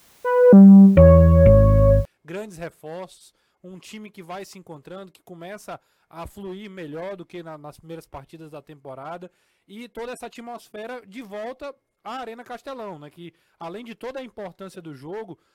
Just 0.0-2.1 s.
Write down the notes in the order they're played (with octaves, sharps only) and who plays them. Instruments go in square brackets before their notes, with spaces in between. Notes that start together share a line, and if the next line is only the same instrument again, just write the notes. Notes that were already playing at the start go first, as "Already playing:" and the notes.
[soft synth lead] B4
G3
[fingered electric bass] E2 [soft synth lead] C#5
[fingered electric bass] G#1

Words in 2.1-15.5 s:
grandes reforços, um time que vai se encontrando, que começa a fluir melhor do que na, nas primeiras partidas da temporada e toda essa atmosfera de volta à Arena Castelão, né? Que além de toda a importância do jogo,